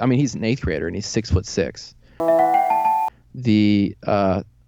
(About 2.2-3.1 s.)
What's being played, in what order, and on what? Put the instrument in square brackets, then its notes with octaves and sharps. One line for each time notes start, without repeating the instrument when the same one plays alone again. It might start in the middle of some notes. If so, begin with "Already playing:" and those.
Already playing: [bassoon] E3
[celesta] E5
F#5
G5
A5
A5